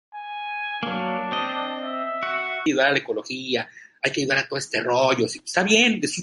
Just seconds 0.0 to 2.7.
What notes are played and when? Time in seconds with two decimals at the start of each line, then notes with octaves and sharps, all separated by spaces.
0.14 G#5
0.83 F#3 A#3 D4
1.32 C4 D#5
1.83 E5
2.23 F#4